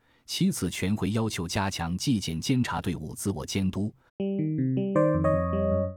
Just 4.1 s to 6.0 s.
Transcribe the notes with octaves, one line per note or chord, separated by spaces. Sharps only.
G3
D#3
C3
G3
D#3 C5 D5
F2
C#5 D#5
F2
G3
F#2